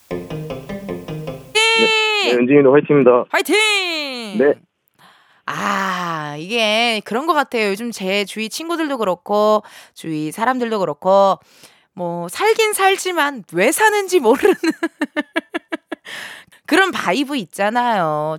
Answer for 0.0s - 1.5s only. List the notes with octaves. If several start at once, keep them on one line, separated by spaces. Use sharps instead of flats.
F2
D#3
C3
G3
F2
D#3
C3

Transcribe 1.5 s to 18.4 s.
네, 은진이도 화이팅입니다. 화이팅! 네. 아, 이게 그런 것 같아요. 요즘 제 주위 친구들도 그렇고, 주위 사람들도 그렇고, 뭐, 살긴 살지만 왜 사는지 모르는 그런 vibe 있잖아요.